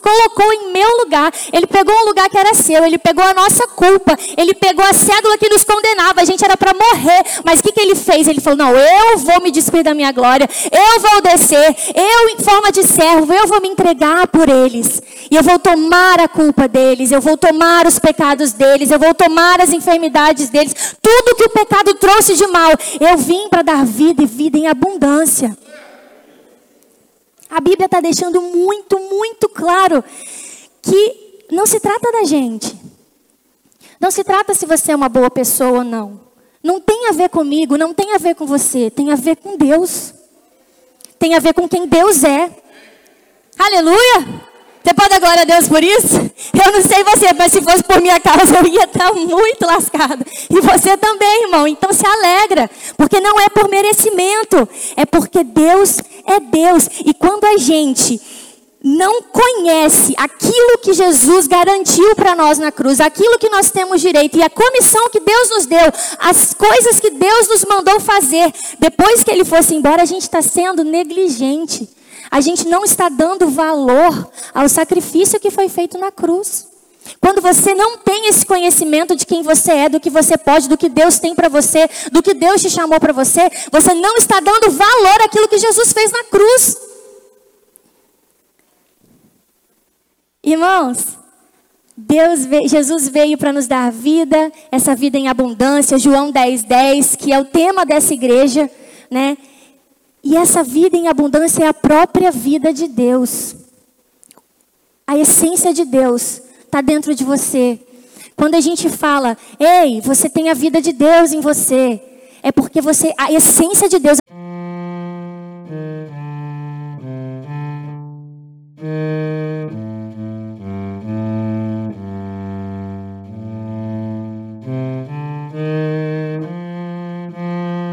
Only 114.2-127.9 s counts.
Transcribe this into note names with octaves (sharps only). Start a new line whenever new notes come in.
F3
D#3
D3
C3
D3
D#3
A2
A2
G2
A2
G2
A2
C3
D3
D#3
F3
F3